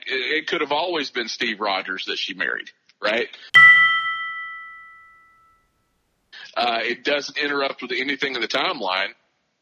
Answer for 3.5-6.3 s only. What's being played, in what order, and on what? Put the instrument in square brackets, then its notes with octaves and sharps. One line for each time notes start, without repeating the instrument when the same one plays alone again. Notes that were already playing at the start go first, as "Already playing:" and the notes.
[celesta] E6 B6 G7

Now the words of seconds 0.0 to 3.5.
it, it could have always been Steve Rogers that she married, right?